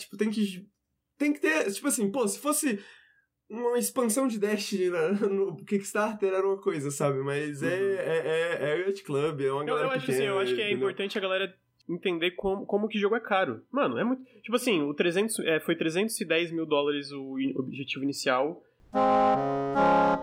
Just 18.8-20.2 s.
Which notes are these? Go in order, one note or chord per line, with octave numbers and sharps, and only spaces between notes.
G#3 C4
C#3
F3 G#3 C#4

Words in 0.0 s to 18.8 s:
Tipo, tem que... Tem que ter... Tipo assim, pô, se fosse uma expansão de Destiny no Kickstarter era uma coisa, sabe? Mas é, uhum. é, é, é, Riot Club, é uma galera eu, eu acho pequena, assim, eu acho que é importante a galera entender como, como que jogo é caro. Mano, é muito. Tipo assim, o 300, é, foi 310 mil dólares o objetivo inicial